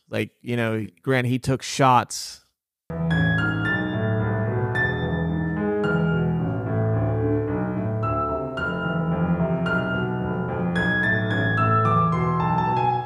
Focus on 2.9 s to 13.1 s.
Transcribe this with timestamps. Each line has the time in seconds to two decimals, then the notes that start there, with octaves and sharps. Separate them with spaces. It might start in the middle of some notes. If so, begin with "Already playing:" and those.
Already playing: E2
3.11 A1 G#6
3.38 G#2 F6
3.65 B1 A6
3.93 A2
4.20 C2
4.47 B2
4.74 E1 A6
5.02 E2
5.29 G#2
5.56 G#3
5.84 E2 F6
6.11 B2
6.39 A1
6.66 A2
6.93 D2
7.21 D3
7.48 B1
7.76 A2
8.03 D2 E6
8.29 C3
8.57 F1 F6
8.84 E2
9.12 F2
9.40 C3
9.66 B1 F6
9.93 B2
10.21 F1
10.48 F2
10.75 B1 G#6
11.03 A2 A6
11.30 A1 G#6
11.57 A2 E6
11.85 E2 D6
12.12 B2 C6
12.40 B1 A5
12.58 A5
12.67 B2
12.76 G#5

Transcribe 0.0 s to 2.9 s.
Like you know, Grant he took shots